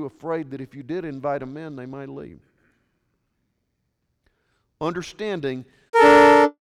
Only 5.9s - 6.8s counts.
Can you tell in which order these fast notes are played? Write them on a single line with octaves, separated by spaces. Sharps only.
A#4 A4 D4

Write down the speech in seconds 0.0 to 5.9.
afraid that if you did invite them in, they might leave. Understanding